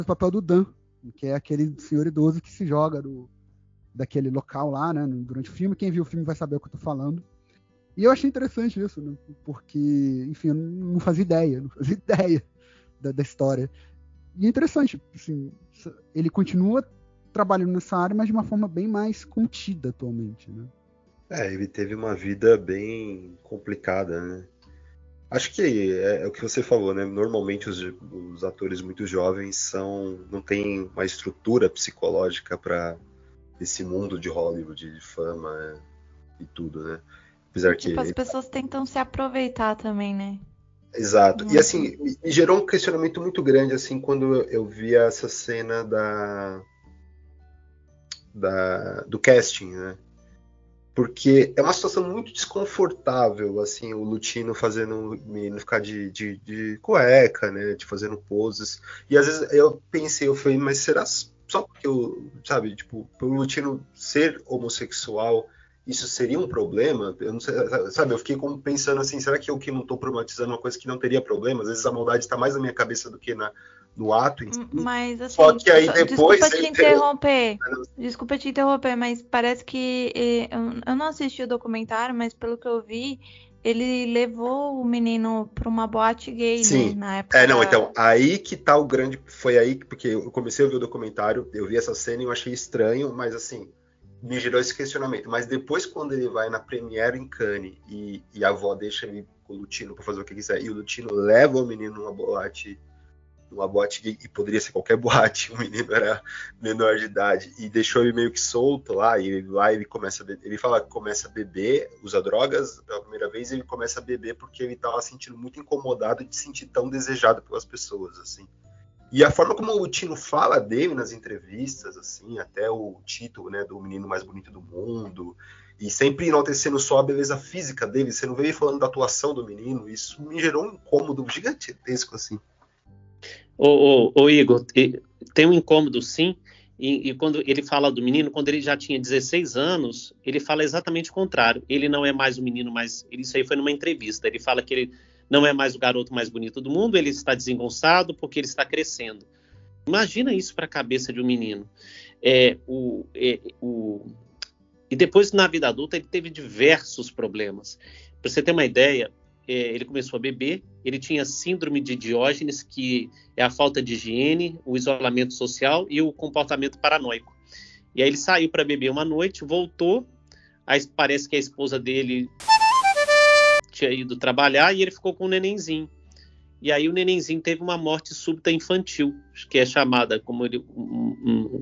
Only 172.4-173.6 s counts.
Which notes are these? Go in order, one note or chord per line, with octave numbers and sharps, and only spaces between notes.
A5
A5
C6
G5
D5
D5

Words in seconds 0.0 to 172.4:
o papel do Dan, que é aquele senhor idoso que se joga do, daquele local lá, né? Durante o filme. Quem viu o filme vai saber o que eu tô falando. E eu achei interessante isso, né? porque, enfim, eu não fazia ideia, não fazia ideia da, da história. E é interessante, assim, ele continua trabalhando nessa área, mas de uma forma bem mais contida atualmente, né? É, ele teve uma vida bem complicada, né? Acho que é, é, o que você falou, né? Normalmente os, os, atores muito jovens são não têm uma estrutura psicológica para esse mundo de Hollywood, de fama né? e tudo, né? Apesar que tipo, as pessoas tentam se aproveitar também, né? Exato. E assim, me gerou um questionamento muito grande assim quando eu via essa cena da, da do casting, né? Porque é uma situação muito desconfortável, assim, o Lutino fazendo o menino ficar de, de, de cueca, né? De fazendo poses. E às vezes eu pensei, eu falei, mas será só porque eu, sabe, tipo, pelo Lutino ser homossexual isso seria um problema? Eu não sei, sabe, eu fiquei pensando assim, será que eu que não estou problematizando uma coisa que não teria problema? Às vezes a maldade está mais na minha cabeça do que na, no ato. Si. Mas assim, Só que aí depois desculpa te interromper, desculpa te interromper, mas parece que eu não assisti o documentário, mas pelo que eu vi, ele levou o menino para uma boate gay, né, Sim. na época. É, não, então, aí que tá o grande. Foi aí que, porque eu comecei a ver o documentário, eu vi essa cena e eu achei estranho, mas assim, me gerou esse questionamento. Mas depois, quando ele vai na Premiere em Cannes e, e a avó deixa ele com o Lutino pra fazer o que quiser, e o Lutino leva o menino numa boate, numa boate e poderia ser qualquer boate, o menino era menor de idade, e deixou ele meio que solto lá, e lá ele começa a beber, ele fala que começa a beber, usa drogas pela primeira vez, e ele começa a beber porque ele tava sentindo muito incomodado de se sentir tão desejado pelas pessoas, assim. E a forma como o Lutino fala dele nas entrevistas, assim, até o título, né, do menino mais bonito do mundo, e sempre enaltecendo só a beleza física dele, você não ele falando da atuação do menino, isso me gerou um incômodo gigantesco, assim. Ô, ô, ô, Igor, tem um incômodo sim, e, e quando ele fala do menino, quando ele já tinha 16 anos, ele fala exatamente o contrário. Ele não é mais o menino ele- Isso aí foi numa entrevista. Ele fala que ele não é mais o garoto mais bonito do mundo, ele está desengonçado porque ele está crescendo. Imagina isso para a cabeça de um menino. É, o, é, o- E depois, na vida adulta, ele teve diversos problemas. Para você ter uma ideia, é, ele começou a beber, ele tinha síndrome de Diógenes, que é a falta de higiene, o isolamento social e o comportamento paranoico. E aí ele saiu para beber uma noite, voltou, aí parece que a esposa dele